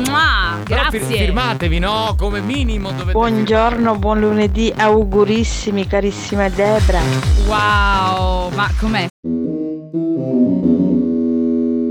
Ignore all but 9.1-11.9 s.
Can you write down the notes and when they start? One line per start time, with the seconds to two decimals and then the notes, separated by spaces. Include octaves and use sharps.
9.24 E2
9.46 D#3
9.93 E3
10.17 C3
10.32 B2
10.47 F#2
10.62 E2
10.76 F#2
10.89 E2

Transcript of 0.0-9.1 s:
Mua, Però grazie. firmatevi, no? Come minimo dovete Buongiorno, buon lunedì, augurissimi carissima Debra. Wow, ma com'è?